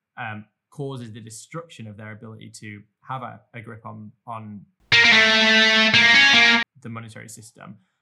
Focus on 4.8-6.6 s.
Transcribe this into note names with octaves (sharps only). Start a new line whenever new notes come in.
A#3
A#3
A3
A#3
C#4
A#3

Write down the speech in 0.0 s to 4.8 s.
um, causes the destruction of their ability to have a, a grip on on